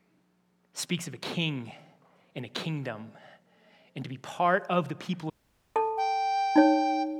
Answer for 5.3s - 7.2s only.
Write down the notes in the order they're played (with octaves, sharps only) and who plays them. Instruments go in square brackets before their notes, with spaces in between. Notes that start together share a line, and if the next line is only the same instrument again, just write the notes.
[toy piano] A4 A5
[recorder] G5
[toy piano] D#4 C#5